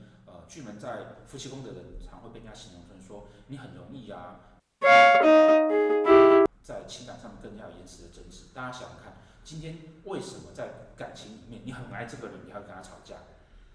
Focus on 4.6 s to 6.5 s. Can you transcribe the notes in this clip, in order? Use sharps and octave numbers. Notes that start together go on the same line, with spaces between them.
C#5 F5
D#4 D#5
G#4
E4 G4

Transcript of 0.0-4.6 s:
呃，巨门在夫妻宫的人，常会被人家形容成说，你很容易啊，